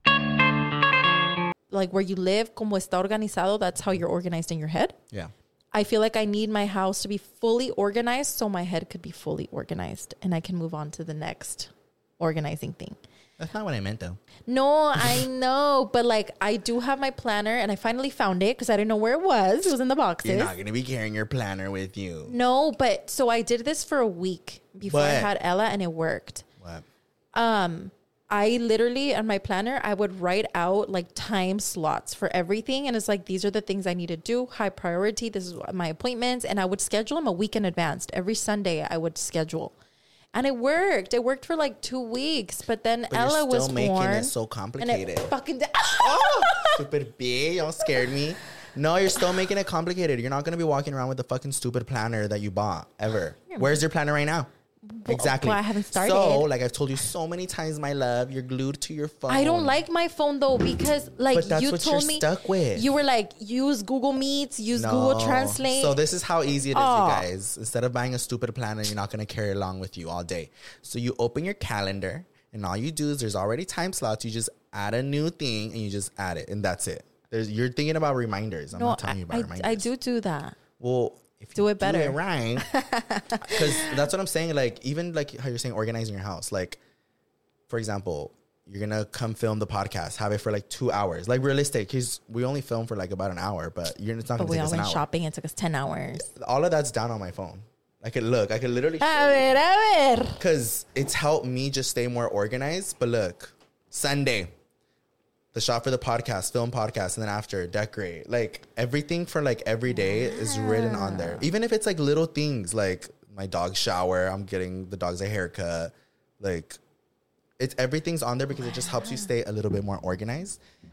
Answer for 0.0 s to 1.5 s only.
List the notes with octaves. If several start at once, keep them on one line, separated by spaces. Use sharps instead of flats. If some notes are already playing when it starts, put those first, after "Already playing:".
D2 C#5
D3 C5
D3
C#5
C5
F3 C#5
F3